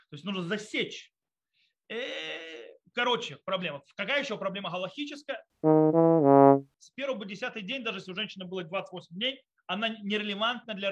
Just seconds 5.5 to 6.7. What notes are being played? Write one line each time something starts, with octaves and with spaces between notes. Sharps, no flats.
D#3
E3
C#3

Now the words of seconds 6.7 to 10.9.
С первого по десятый день, даже если у женщины было 28 дней, она нерелевантна для